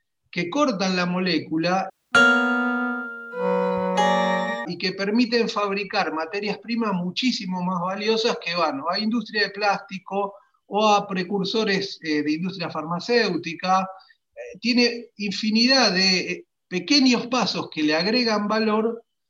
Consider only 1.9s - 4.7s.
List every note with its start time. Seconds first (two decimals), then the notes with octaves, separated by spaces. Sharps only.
2.15 A#3 B3 A#4 C#5 F6
3.36 F#3 B4
3.98 A#3 G#4 D5 A#6